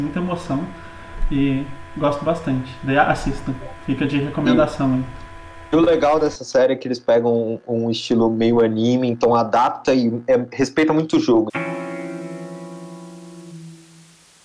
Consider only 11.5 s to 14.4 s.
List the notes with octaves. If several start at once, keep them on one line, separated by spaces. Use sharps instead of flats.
E3 F3 C4 C#4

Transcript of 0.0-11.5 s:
muita emoção. E gosto bastante. Daí assistam. Fica de recomendação aí. E o legal dessa série é que eles pegam um, um estilo meio anime, então adapta e é, respeita muito o jogo.